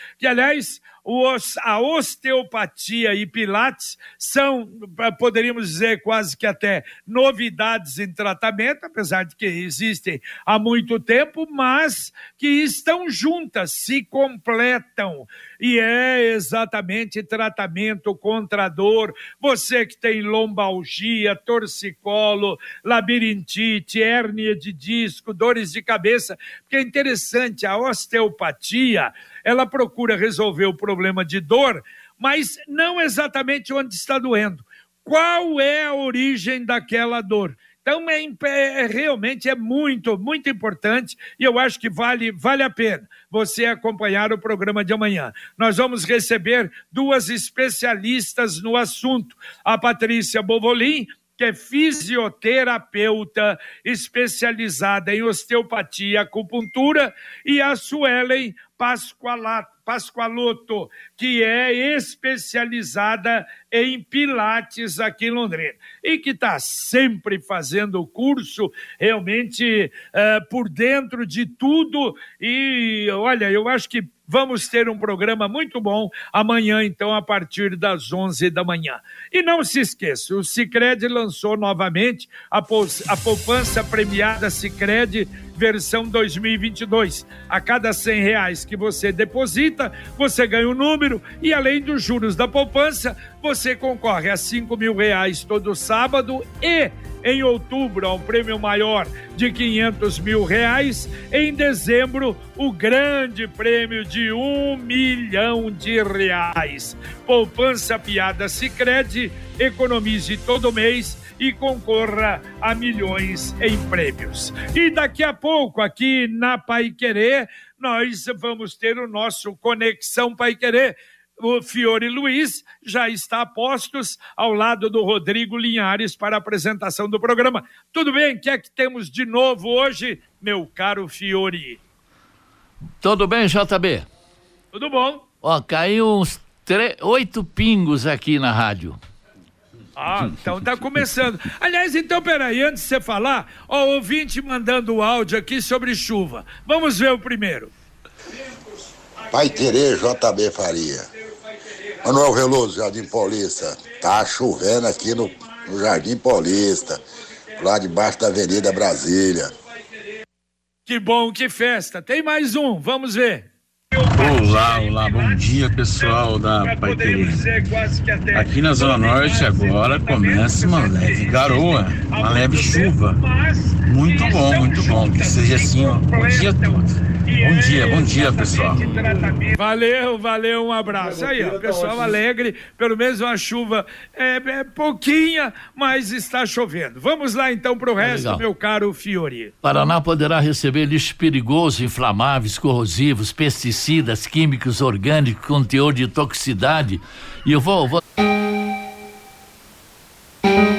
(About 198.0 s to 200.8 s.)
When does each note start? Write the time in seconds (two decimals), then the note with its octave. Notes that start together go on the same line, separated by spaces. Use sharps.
198.18 G#3 G5
200.44 G3 G5
200.57 G#3